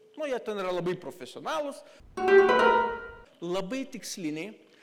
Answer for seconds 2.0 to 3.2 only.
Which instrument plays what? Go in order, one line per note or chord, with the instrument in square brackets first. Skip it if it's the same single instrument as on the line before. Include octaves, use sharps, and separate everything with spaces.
[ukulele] F#4
G4
F#4
B4
A#4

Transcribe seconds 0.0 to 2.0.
Nu, jie ten yra labai profesionalūs,